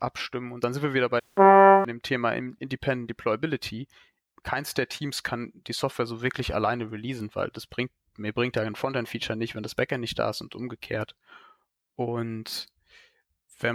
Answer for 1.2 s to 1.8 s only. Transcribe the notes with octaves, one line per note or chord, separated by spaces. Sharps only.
G3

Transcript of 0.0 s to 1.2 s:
abstimmen und dann sind wir wieder bei